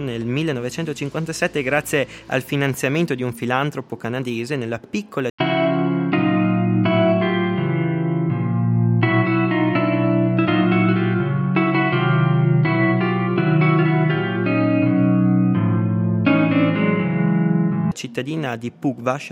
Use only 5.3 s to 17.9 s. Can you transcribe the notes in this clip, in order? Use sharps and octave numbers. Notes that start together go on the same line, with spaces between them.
C#3 F3 E4 F#4
A#2 F#3 D#4 F4
A2 F#3 E4 F#4
F4 G4
C#3 E3
A#2 F3
B2 F#3 E4 F#4
E4 F#4
D#4 F4
B2 F#3 D4 E4
E4
A#2 F#3 D#4 F4
E4 F#4
F#4
F4 G4
C#3 F#3
E4 F#4
E4 F#4
C3 D#3 F#3 F4 G4
B2 F#3 E4 F#4
F4 G4
C3 D#3 F#3 E4 F#4
E4 F#4
F4
E4 F#4
A#2 F#3 F4 G4
C#4 D#4
B2 F#3
A2 F3
A2 E3 C#4 D#4
C4 D4
F#3 G#3
C#3 E3
A2 E3